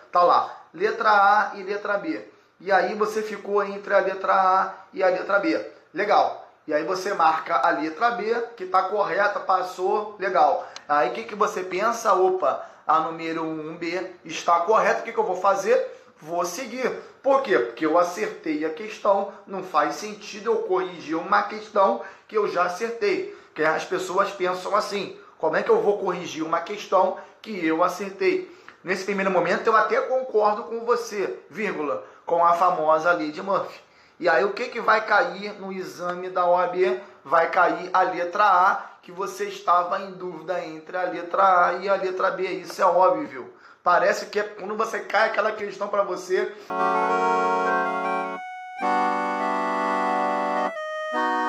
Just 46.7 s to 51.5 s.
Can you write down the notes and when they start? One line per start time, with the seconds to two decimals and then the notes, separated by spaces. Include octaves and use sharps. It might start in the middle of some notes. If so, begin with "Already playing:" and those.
Already playing: F#3 A3 C#4
46.79 G4
46.94 A4
47.01 B4
47.08 A#4
47.65 C5
47.84 F5
48.04 G5
48.23 F#5
48.77 G5
48.81 G3 B3 D4 F#4 F#5
49.11 F#5
49.39 E5
50.56 D#5
50.65 E5
50.75 D#5
51.13 B3 D#4 F#4